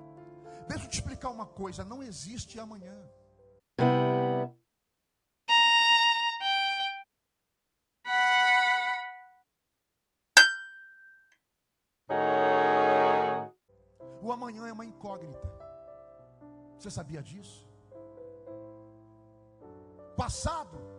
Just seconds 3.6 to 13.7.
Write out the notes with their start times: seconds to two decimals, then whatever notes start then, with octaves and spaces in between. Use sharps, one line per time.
3.78 C3 G3 B3 E4
5.49 A#5
6.42 G5
8.08 F#5 B5
10.37 G6
12.10 A2 D#3 C#4 D#4 F#4 G#4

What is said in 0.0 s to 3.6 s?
Deixa eu te explicar uma coisa: não existe amanhã.